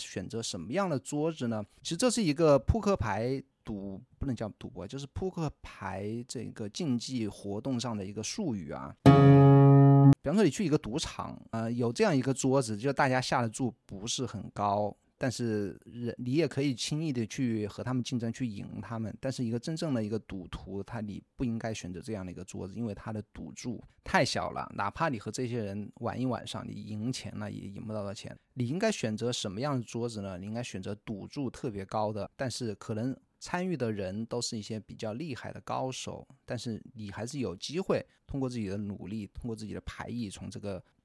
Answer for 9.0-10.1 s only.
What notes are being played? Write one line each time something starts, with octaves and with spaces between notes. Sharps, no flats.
C#3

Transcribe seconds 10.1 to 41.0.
比方说，你去一个赌场，呃，有这样一个桌子，就大家下的注不是很高。但是人你也可以轻易的去和他们竞争，去赢他们。但是一个真正的一个赌徒，他你不应该选择这样的一个桌子，因为他的赌注太小了。哪怕你和这些人玩一晚上，你赢钱了也赢不到的钱。你应该选择什么样的桌子呢？你应该选择赌注特别高的，但是可能参与的人都是一些比较厉害的高手，但是你还是有机会通过自己的努力，通过自己的排异从这个。